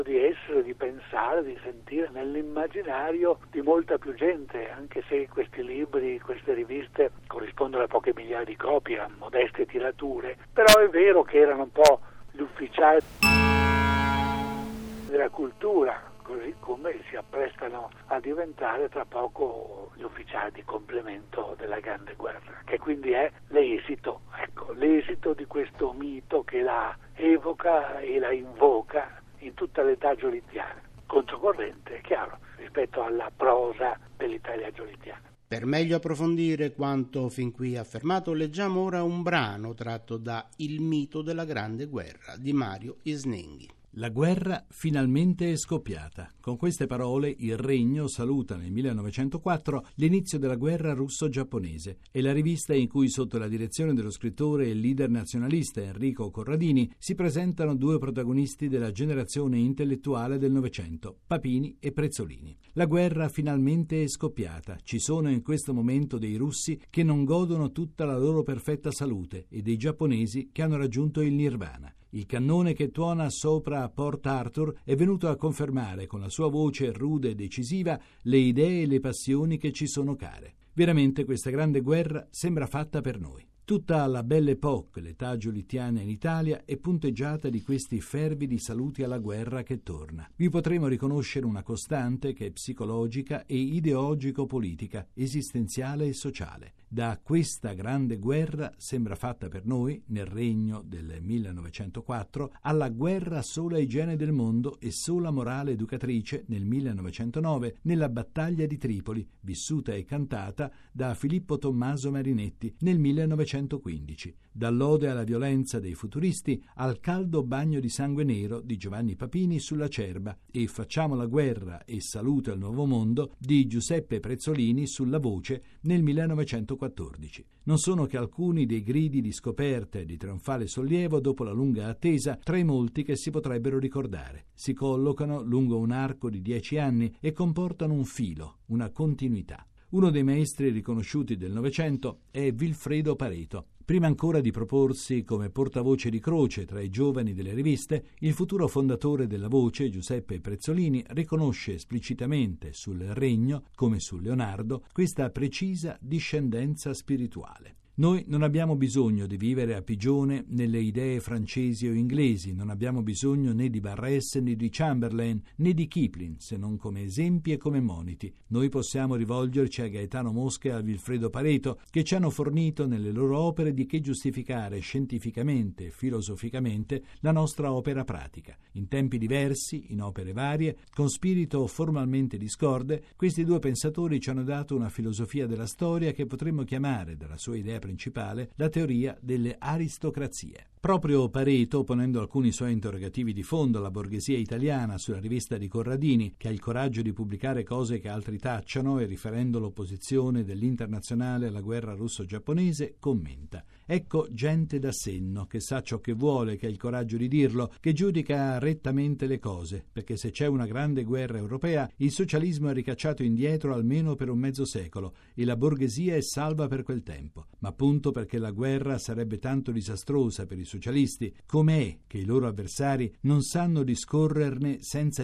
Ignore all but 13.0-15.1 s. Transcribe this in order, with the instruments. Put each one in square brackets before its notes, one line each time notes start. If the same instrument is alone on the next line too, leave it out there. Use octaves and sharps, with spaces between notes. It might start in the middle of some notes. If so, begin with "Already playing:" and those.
[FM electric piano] E2 D6 [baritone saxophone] C#3 [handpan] A3 [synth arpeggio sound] E7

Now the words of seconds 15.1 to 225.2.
della cultura, così come si apprestano a diventare tra poco gli ufficiali di complemento della Grande Guerra, che quindi è l'esito, ecco, l'esito di questo mito che la evoca e la invoca in tutta l'età giolittiana, controcorrente, è chiaro, rispetto alla prosa dell'Italia giolittiana. Per meglio approfondire quanto fin qui affermato, leggiamo ora un brano tratto da Il mito della Grande Guerra di Mario Isnenghi. La guerra finalmente è scoppiata. Con queste parole il Regno saluta nel 1904 l'inizio della guerra russo-giapponese. È la rivista in cui, sotto la direzione dello scrittore e leader nazionalista Enrico Corradini, si presentano due protagonisti della generazione intellettuale del Novecento, Papini e Prezzolini. La guerra finalmente è scoppiata. Ci sono in questo momento dei russi che non godono tutta la loro perfetta salute e dei giapponesi che hanno raggiunto il nirvana. Il cannone che tuona sopra Port Arthur è venuto a confermare con la sua voce rude e decisiva le idee e le passioni che ci sono care. Veramente questa grande guerra sembra fatta per noi. Tutta la Belle Époque, l'età giolittiana in Italia, è punteggiata di questi fervidi saluti alla guerra che torna. Vi potremo riconoscere una costante che è psicologica e ideologico-politica, esistenziale e sociale. Da questa grande guerra sembra fatta per noi, nel regno del 1904, alla guerra sola igiene del mondo e sola morale educatrice nel 1909, nella battaglia di Tripoli, vissuta e cantata da Filippo Tommaso Marinetti nel 1900. 1915, dall'ode alla violenza dei futuristi al caldo bagno di sangue nero di Giovanni Papini sulla Cerba e Facciamo la guerra e salute al nuovo mondo di Giuseppe Prezzolini sulla voce nel 1914. Non sono che alcuni dei gridi di scoperta e di trionfale sollievo dopo la lunga attesa tra i molti che si potrebbero ricordare. Si collocano lungo un arco di dieci anni e comportano un filo, una continuità. Uno dei maestri riconosciuti del Novecento è Vilfredo Pareto. Prima ancora di proporsi come portavoce di croce tra i giovani delle riviste, il futuro fondatore della Voce, Giuseppe Prezzolini, riconosce esplicitamente sul Regno, come su Leonardo, questa precisa discendenza spirituale. Noi non abbiamo bisogno di vivere a pigione nelle idee francesi o inglesi, non abbiamo bisogno né di Barres né di Chamberlain né di Kipling, se non come esempi e come moniti. Noi possiamo rivolgerci a Gaetano Mosca e a Vilfredo Pareto, che ci hanno fornito nelle loro opere di che giustificare scientificamente e filosoficamente la nostra opera pratica. In tempi diversi, in opere varie, con spirito formalmente discorde, questi due pensatori ci hanno dato una filosofia della storia che potremmo chiamare, dalla sua idea principale la teoria delle aristocrazie. Proprio Pareto, ponendo alcuni suoi interrogativi di fondo alla borghesia italiana sulla rivista di Corradini, che ha il coraggio di pubblicare cose che altri tacciano e riferendo l'opposizione dell'internazionale alla guerra russo-giapponese, commenta Ecco gente da senno, che sa ciò che vuole, che ha il coraggio di dirlo, che giudica rettamente le cose, perché se c'è una grande guerra europea, il socialismo è ricacciato indietro almeno per un mezzo secolo e la borghesia è salva per quel tempo. Ma appunto perché la guerra sarebbe tanto disastrosa per i socialisti, com'è che i loro avversari non sanno discorrerne senza